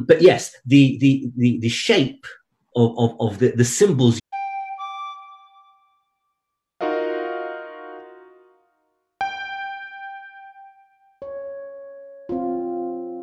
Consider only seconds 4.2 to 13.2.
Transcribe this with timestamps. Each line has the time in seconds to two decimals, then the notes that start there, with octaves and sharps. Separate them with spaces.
4.32 G5
4.78 D6
6.81 D#4 F4 F#4 A#4 D#5 F5
9.21 G5
11.22 C#5
12.29 C4 F4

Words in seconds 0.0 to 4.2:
but yes, the the the, the shape of, of, of the, the symbols